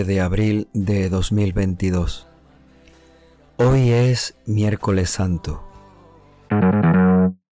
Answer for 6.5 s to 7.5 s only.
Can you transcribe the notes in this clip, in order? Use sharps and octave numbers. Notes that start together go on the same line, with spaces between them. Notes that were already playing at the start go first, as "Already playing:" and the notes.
G#2
F#2
G#2
E2
F#2